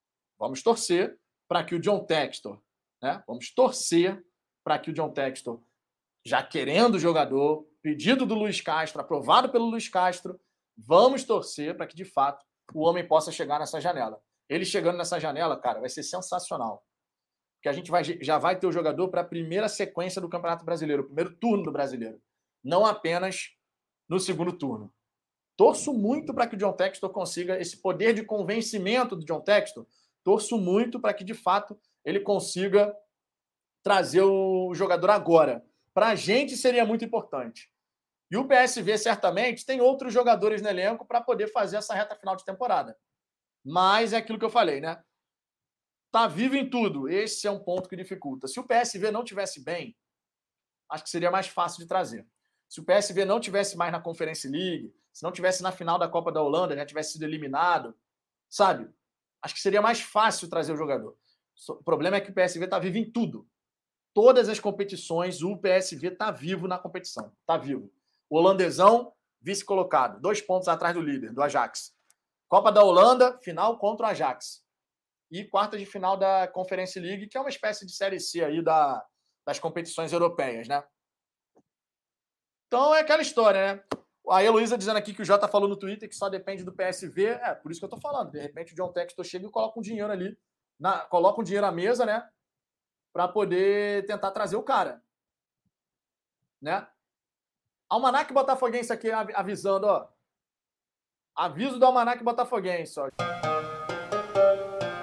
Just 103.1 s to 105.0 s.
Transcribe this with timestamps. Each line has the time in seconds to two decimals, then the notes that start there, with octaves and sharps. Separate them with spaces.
103.19 F3
103.43 D#3
103.89 F3
104.12 G#3
104.35 G3
104.81 F3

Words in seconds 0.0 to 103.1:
Vamos torcer para que o John Textor, né? Vamos torcer para que o John Textor, já querendo o jogador, pedido do Luiz Castro, aprovado pelo Luiz Castro, vamos torcer para que de fato o homem possa chegar nessa janela. Ele chegando nessa janela, cara, vai ser sensacional. Porque a gente vai, já vai ter o jogador para a primeira sequência do Campeonato Brasileiro, o primeiro turno do Brasileiro. Não apenas no segundo turno. Torço muito para que o John Textor consiga esse poder de convencimento do John Textor. Torço muito para que, de fato, ele consiga trazer o jogador agora. Para a gente seria muito importante. E o PSV certamente tem outros jogadores no elenco para poder fazer essa reta final de temporada. Mas é aquilo que eu falei, né? Tá vivo em tudo. Esse é um ponto que dificulta. Se o PSV não tivesse bem, acho que seria mais fácil de trazer. Se o PSV não tivesse mais na Conference League, se não tivesse na final da Copa da Holanda, já tivesse sido eliminado, sabe? Acho que seria mais fácil trazer o jogador. O problema é que o PSV está vivo em tudo. Todas as competições, o PSV está vivo na competição. Está vivo. O holandesão, vice-colocado, dois pontos atrás do líder, do Ajax. Copa da Holanda, final contra o Ajax. E quarta de final da Conference League, que é uma espécie de Série C aí da, das competições europeias, né? Então é aquela história, né? A Heloísa dizendo aqui que o Jota falou no Twitter que só depende do PSV. É, por isso que eu tô falando. De repente o John Textor chega e coloca um dinheiro ali, na, coloca um dinheiro à mesa, né? Para poder tentar trazer o cara. Né? Almanac Botafoguense aqui avisando, ó. Aviso do Almanac Botafoguense, ó.